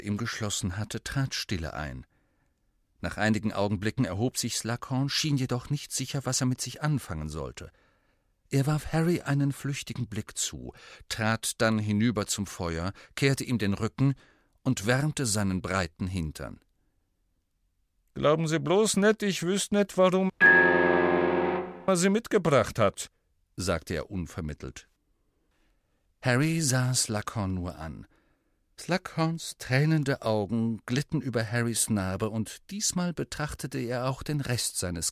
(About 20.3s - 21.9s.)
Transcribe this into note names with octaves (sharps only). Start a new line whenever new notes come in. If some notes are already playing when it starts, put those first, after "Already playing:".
F2 D#3 F#3 G#6 A6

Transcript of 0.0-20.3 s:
ihm geschlossen hatte, trat Stille ein. Nach einigen Augenblicken erhob sich Slughorn, schien jedoch nicht sicher, was er mit sich anfangen sollte. Er warf Harry einen flüchtigen Blick zu, trat dann hinüber zum Feuer, kehrte ihm den Rücken und wärmte seinen breiten Hintern. Glauben Sie bloß nicht, ich wüsste nicht, warum